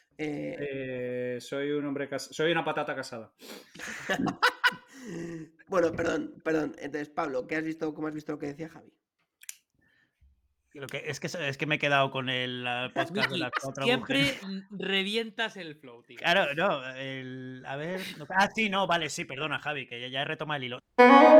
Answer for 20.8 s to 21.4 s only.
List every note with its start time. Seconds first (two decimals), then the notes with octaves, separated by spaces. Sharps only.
20.99 B3
21.10 C#4
21.21 D#4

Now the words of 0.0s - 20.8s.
Eh, eh, soy un hombre casado, soy una patata casada. bueno, perdón, perdón. Entonces, Pablo, ¿qué has visto, cómo has visto lo que decía Javi? Lo que, es, que, es que me he quedado con el podcast de la otra Siempre revientas el flow, tío. Claro, no, el, a ver. ah, sí, no, vale, sí, perdona, Javi, que ya, ya he retomado el hilo.